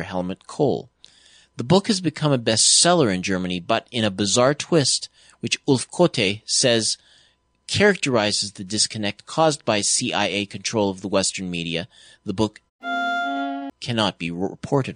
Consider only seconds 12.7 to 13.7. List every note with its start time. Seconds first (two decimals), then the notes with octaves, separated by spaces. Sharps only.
12.83 C4 F5
13.23 C#4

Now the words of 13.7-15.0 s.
cannot be reported